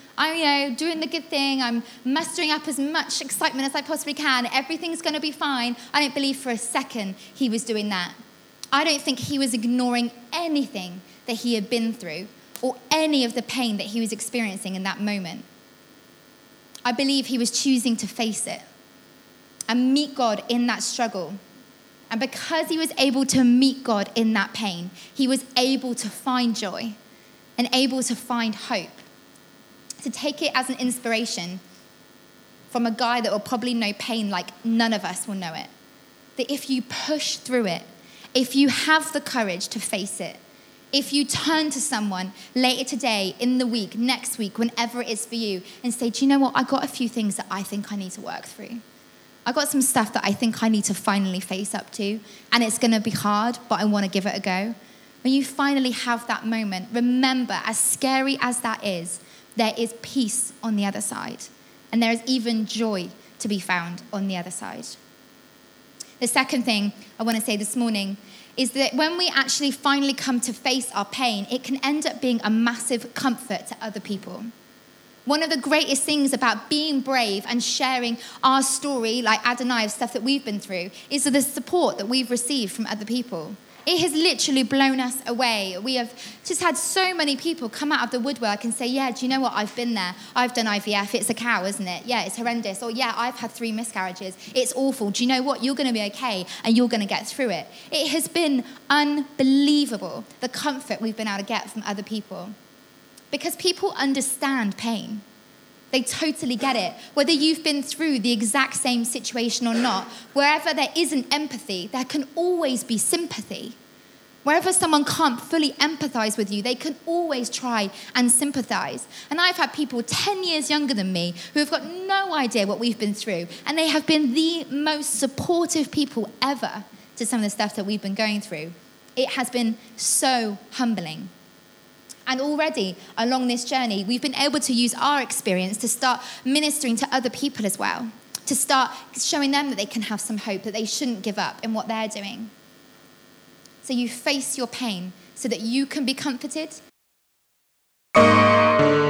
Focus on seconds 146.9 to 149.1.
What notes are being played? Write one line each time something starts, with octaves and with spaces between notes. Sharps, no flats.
G#2 A#3 D#5 C#6 D#6 C#7
D3